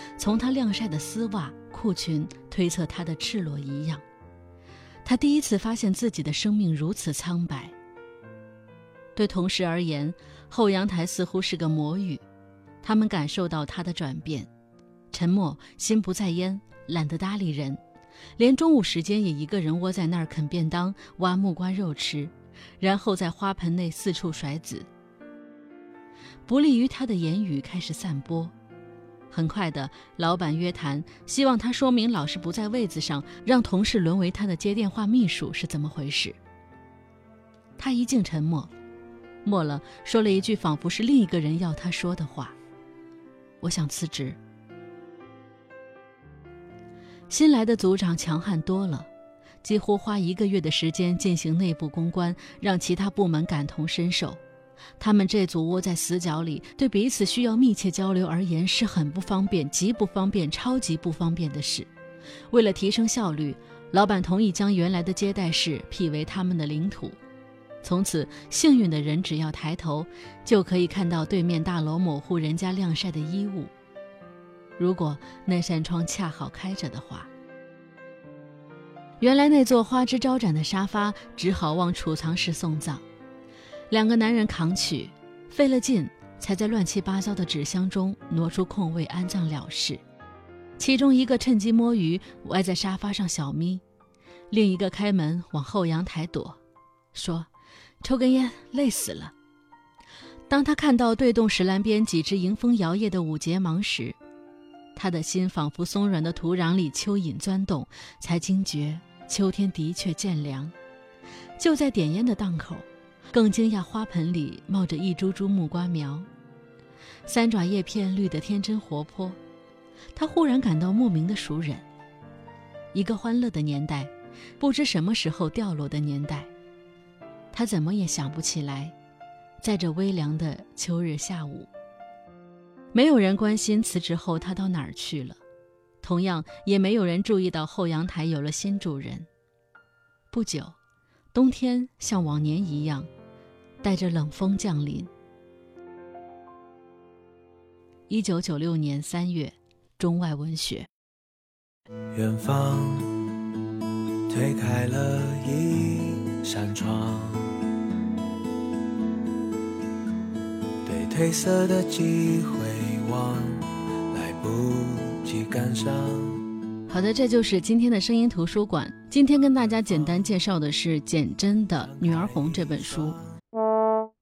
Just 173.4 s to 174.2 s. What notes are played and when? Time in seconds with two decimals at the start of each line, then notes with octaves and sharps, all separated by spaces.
173.55 A3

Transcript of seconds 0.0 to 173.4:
从他晾晒的丝袜、裤裙推测他的赤裸一样。他第一次发现自己的生命如此苍白。对同事而言，后阳台似乎是个魔域。他们感受到他的转变，沉默，心不在焉，懒得搭理人，连中午时间也一个人窝在那儿啃便当、挖木瓜肉吃，然后在花盆内四处甩籽。不利于他的言语开始散播，很快的，老板约谈，希望他说明老是不在位子上，让同事沦为他的接电话秘书是怎么回事。他一静沉默，默了，说了一句仿佛是另一个人要他说的话。我想辞职。新来的组长强悍多了，几乎花一个月的时间进行内部公关，让其他部门感同身受。他们这组窝在死角里，对彼此需要密切交流而言是很不方便、极不方便、超级不方便的事。为了提升效率，老板同意将原来的接待室辟为他们的领土。从此，幸运的人只要抬头，就可以看到对面大楼某户人家晾晒的衣物。如果那扇窗恰好开着的话，原来那座花枝招展的沙发只好往储藏室送葬。两个男人扛去，费了劲才在乱七八糟的纸箱中挪出空位安葬了事。其中一个趁机摸鱼，歪在沙发上小眯；另一个开门往后阳台躲，说。抽根烟，累死了。当他看到对洞石栏边几只迎风摇曳的五节芒时，他的心仿佛松软的土壤里蚯蚓钻洞，才惊觉秋天的确渐凉。就在点烟的档口，更惊讶花盆里冒着一株株木瓜苗，三爪叶片绿得天真活泼。他忽然感到莫名的熟稔，一个欢乐的年代，不知什么时候掉落的年代。他怎么也想不起来，在这微凉的秋日下午，没有人关心辞职后他到哪儿去了，同样也没有人注意到后阳台有了新主人。不久，冬天像往年一样，带着冷风降临。一九九六年三月，中外文学。远方推开了一扇窗。褪色的机会忘，来不及赶上。好的，这就是今天的声音图书馆。今天跟大家简单介绍的是简真的《女儿红》这本书。